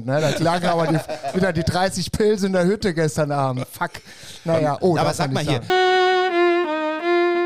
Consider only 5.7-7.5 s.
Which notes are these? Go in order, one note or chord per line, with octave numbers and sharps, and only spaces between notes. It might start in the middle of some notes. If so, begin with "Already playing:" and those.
Already playing: F#4
F4
D#4
F4